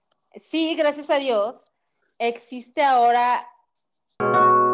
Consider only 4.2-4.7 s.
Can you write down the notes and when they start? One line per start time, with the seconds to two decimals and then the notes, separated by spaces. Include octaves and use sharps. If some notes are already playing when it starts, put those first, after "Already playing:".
Already playing: B2 G#3 C#4
4.34 F#4